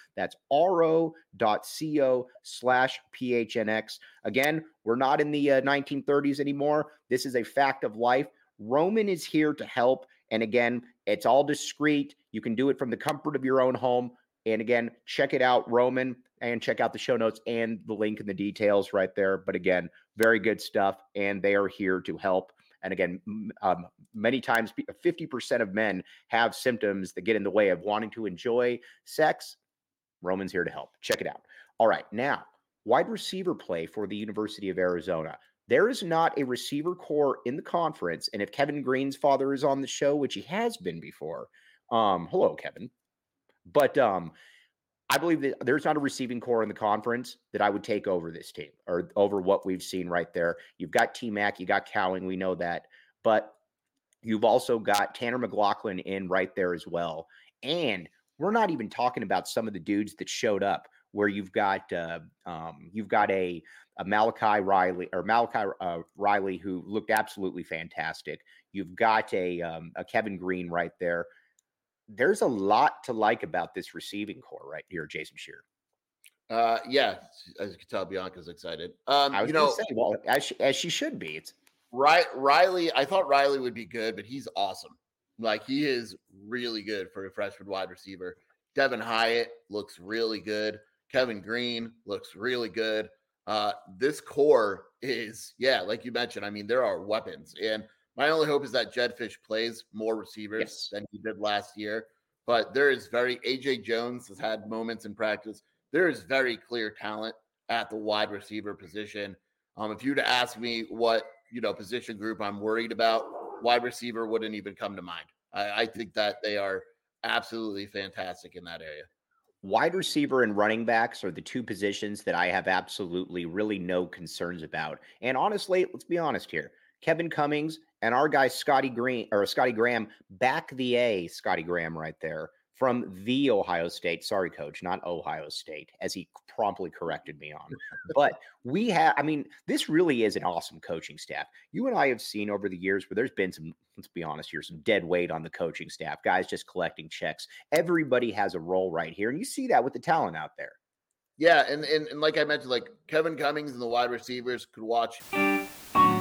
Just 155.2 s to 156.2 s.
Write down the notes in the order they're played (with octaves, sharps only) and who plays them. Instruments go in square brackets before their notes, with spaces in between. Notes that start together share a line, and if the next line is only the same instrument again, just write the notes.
[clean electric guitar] G3 D4 G4
[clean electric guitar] A2 F#3 C#4 F#4 [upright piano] C#6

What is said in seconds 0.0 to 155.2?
That's ro.co slash PHNX. Again, we're not in the uh, 1930s anymore. This is a fact of life. Roman is here to help. And again, it's all discreet. You can do it from the comfort of your own home. And again, check it out, Roman, and check out the show notes and the link and the details right there. But again, very good stuff. And they are here to help. And again, um, many times 50% of men have symptoms that get in the way of wanting to enjoy sex. Roman's here to help. Check it out. All right. Now, wide receiver play for the University of Arizona. There is not a receiver corps in the conference. And if Kevin Green's father is on the show, which he has been before, um, hello, Kevin. But um, I believe that there's not a receiving corps in the conference that I would take over this team or over what we've seen right there. You've got T Mac, you got Cowing, we know that, but you've also got Tanner McLachlan in right there as well. And we're not even talking about some of the dudes that showed up where you've got uh, um, you've got a, a Malachi Riley or Malachi uh, Riley who looked absolutely fantastic. You've got a um, a Kevin Green right there there's a lot to like about this receiving corps right here, Jason Scheer. Uh, yeah, as you can tell, Bianca's excited. Um, I was you know, say, well, as she, as she should be. It's right. Riley, I thought Riley would be good, but he's awesome. Like he is really good for a freshman wide receiver. Devin Hyatt looks really good. Kevin Green looks really good. Uh, this core is, yeah, like you mentioned. I mean, there are weapons, and my only hope is that Jedd Fisch plays more receivers yes. than he did last year. But there is very AJ Jones has had moments in practice. There is very clear talent at the wide receiver position. Um, if you were to ask me what you know position group I'm worried about, wide receiver wouldn't even come to mind. I, I think that they are absolutely fantastic in that area. Wide receiver and running backs are the two positions that I have absolutely really no concerns about. And honestly, let's be honest here. Kevin Cummings and our guy Scotty Green or Scotty Graham back the A, Scotty Graham right there from the Ohio State. Sorry, coach, not Ohio State, as he promptly corrected me on. but we have, I mean, this really is an awesome coaching staff. You and I have seen over the years where there's been some, let's be honest here, some dead weight on the coaching staff, guys just collecting checks. Everybody has a role right here. And you see that with the talent out there. Yeah. And, and, and like I mentioned, like Kevin Cummings and the wide receivers could watch